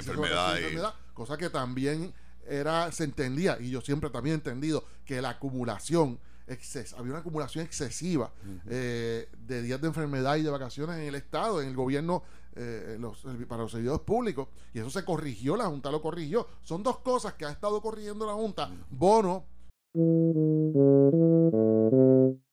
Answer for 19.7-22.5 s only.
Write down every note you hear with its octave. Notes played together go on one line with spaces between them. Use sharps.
E3
D#3
C#3
E3
A2
C3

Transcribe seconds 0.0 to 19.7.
enfermedad. y- enfermedad, cosa que también era se entendía y yo siempre también he entendido que la acumulación exces- había una acumulación excesiva eh, de días de enfermedad y de vacaciones en el Estado, en el gobierno, eh, los- para los servidores públicos, y eso se corrigió, la Junta lo corrigió. Son dos cosas que ha estado corrigiendo la Junta, bono